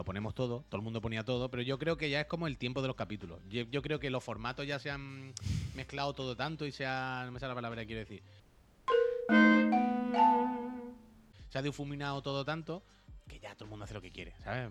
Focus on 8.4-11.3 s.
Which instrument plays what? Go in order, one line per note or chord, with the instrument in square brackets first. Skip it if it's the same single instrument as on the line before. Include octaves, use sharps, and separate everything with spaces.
[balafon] A#4 B4 C6
[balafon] A3 [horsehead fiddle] D#4 C5
[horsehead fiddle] B3 [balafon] F#5
[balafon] F5 G#5 A5